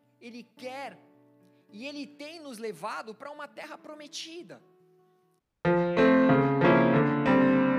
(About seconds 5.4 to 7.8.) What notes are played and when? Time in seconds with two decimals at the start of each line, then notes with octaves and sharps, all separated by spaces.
5.65 F3
5.97 A3 C4
6.29 C#3
6.61 F3 A#3 C#4 E4
6.94 D3
7.26 G3 C4